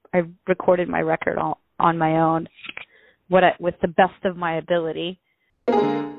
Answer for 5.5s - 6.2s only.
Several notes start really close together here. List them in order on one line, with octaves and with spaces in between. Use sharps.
A#3 G#4 G#3 D3